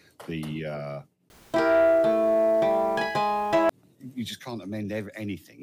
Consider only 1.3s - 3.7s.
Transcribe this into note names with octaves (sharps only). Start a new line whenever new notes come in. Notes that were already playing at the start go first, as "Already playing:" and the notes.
E4 G4 A#4
A3
G3
G#5 B5
G#3 G#5
E4 C#5 E5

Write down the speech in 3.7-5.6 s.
you just can't amend ever, anything.